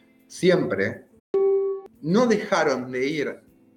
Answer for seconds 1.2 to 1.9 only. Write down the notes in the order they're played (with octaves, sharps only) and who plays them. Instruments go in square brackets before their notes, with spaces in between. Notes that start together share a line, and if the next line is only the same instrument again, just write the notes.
[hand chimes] G4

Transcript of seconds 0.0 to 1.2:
siempre